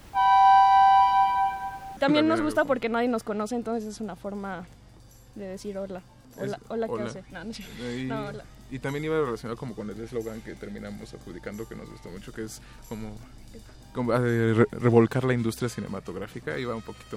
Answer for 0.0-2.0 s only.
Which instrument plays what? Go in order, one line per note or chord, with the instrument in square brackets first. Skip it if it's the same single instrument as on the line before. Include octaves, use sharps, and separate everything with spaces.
[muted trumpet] G5 [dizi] B5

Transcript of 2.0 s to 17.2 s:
también nos gusta porque nadie nos conoce, entonces es una forma de decir hola. Hola, hola, ¿qué hola. hace? No, no. Y, No, hola. y también iba relacionado como con el eslogan que terminamos adjudicando que nos gustó mucho, que es como, como, eh, re- revolcar la industria cinematográfica. Iba un poquito